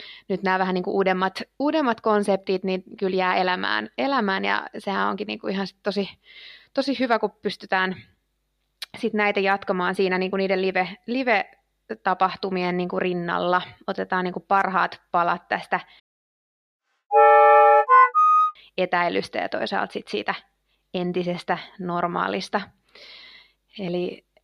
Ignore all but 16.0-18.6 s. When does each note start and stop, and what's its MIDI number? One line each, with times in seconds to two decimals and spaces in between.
17.11 17.79 69
17.11 17.79 74
17.11 17.79 80
17.87 18.03 71
17.87 18.03 81
17.87 18.03 84
18.13 18.43 87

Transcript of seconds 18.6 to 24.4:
etäilystä ja toisaalta sit siitä entisestä normaalista. Eli